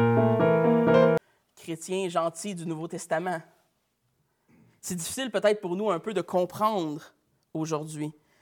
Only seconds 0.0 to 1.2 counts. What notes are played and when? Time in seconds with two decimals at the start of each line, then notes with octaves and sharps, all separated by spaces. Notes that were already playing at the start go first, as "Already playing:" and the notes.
Already playing: A#2 A#4
0.16 A3
0.39 E3 A#4
0.64 A#3
0.87 E3 A#4
0.94 C5
1.02 A#4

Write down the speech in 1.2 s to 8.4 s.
chrétiens gentils du Nouveau Testament. C'est difficile peut-être pour nous un peu de comprendre aujourd'hui.